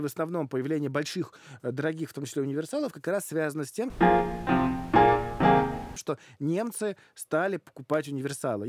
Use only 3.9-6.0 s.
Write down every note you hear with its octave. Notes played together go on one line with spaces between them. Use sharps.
F3 A#3 F4 G#4
C3 F3 C4
A#2 A#3 G#4
C3 D#3 A#3 G#4